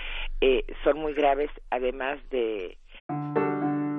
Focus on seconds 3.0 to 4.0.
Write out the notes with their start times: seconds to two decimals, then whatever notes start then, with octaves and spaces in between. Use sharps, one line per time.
3.09 D3
3.36 G3 D4 F#4 A4
3.62 D3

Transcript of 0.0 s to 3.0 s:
eh, son muy graves además de